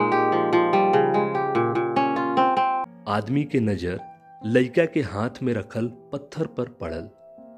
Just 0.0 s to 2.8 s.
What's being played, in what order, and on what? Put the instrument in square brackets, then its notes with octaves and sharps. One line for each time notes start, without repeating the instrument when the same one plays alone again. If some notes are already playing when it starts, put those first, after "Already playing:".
Already playing: [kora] A#2 G#3 D#4
G4
F3
F3
G3
C#3
G#3
G4
A#2
A#2
C#4
F4
C4
C4